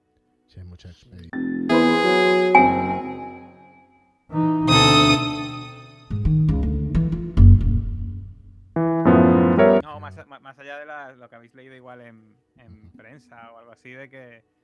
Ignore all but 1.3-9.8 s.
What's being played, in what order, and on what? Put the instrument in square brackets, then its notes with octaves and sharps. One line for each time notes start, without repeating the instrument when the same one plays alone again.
[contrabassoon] F1 [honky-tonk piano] A6
[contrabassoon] E2 [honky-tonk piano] E4 B4 C5 [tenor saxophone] G#4
[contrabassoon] F#3
[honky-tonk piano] F#1 C4 [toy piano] G#5
[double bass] E3 D#4
[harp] D2 C4 [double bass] B2 [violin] A4 D#6
[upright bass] G#2
D#3
C#2
D2
E3
F4
F#1
D#1
[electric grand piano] E3
F#2 A2 F3 B3 E4
G3 B3 A#4 C#5 E5